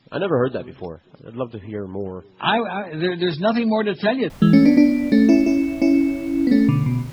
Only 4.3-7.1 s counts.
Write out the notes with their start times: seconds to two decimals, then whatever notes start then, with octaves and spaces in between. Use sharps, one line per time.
4.42 E3 G#3
4.53 A3 C#4
4.65 B3 D4
4.77 B3 D4
5.12 A3 C#4
5.29 C#4 E4
5.46 C#4 E4
5.82 C#4 E4
6.47 B3
6.51 A3 C#4
6.68 B2 D3
6.86 B2